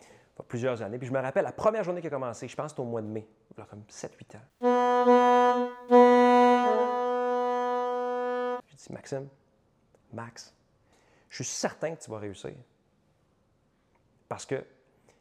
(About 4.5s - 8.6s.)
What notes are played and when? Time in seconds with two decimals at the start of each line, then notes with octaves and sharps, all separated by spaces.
4.63 B3
5.05 B3
5.91 B3
6.65 A3
6.76 B3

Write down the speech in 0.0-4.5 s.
il y a plusieurs années. Puis je me rappelle, la première journée qui a commencé, je pense que au mois de mai, il y a comme 7-8 ans.